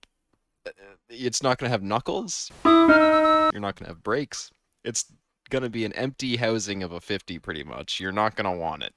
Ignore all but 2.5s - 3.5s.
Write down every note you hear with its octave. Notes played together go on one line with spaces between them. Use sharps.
E4 D#6
D#4 F6
E6
E6
E6